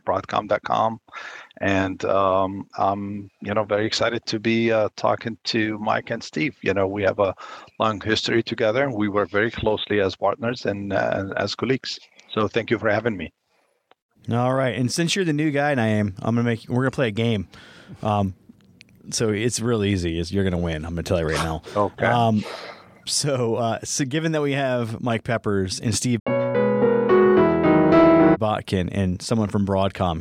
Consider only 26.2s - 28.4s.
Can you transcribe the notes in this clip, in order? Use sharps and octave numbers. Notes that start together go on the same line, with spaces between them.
B2 C#5
G#3 B4
B2 A#4
G#3 F#4
E2 E4
D#3 F#3 D#4
E2 E4
D#3 F#3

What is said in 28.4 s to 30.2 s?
Botkin and someone from Broadcom